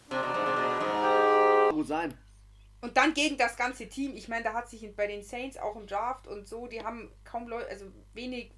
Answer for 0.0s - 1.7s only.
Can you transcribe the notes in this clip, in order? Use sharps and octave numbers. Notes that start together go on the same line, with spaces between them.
C3 D4
B2
G#2
C3
B2
G#2
G4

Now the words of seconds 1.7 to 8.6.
gut sein. Und dann gegen das ganze Team. Ich meine, da hat sich bei den Saints auch im Draft und so, die haben kaum Leute, also wenig